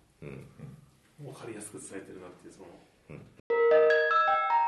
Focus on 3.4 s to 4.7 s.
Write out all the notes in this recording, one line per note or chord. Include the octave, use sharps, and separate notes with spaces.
A#4
D#5
G#6
E6
G5
A#5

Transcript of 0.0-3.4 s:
うん。分かりやすく伝えてるなっていうその、